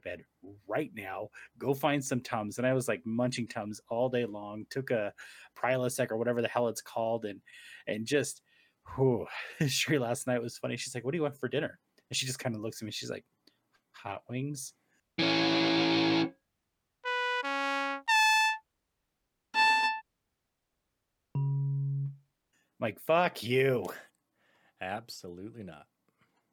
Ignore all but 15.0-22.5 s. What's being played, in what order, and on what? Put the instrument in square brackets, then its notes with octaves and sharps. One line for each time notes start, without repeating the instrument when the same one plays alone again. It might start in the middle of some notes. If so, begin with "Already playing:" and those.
[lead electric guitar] E3 C#4
[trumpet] B4
C#4
A5
[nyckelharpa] A5
[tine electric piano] C#3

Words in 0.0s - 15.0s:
of bed right now, go find some Tums. And I was like munching Tums all day long, took a Prilosec or whatever the hell it's called, and and just whew. Sherry last night was funny. She's like, What do you want for dinner? And she just kind of looks at me, she's like, Hot wings?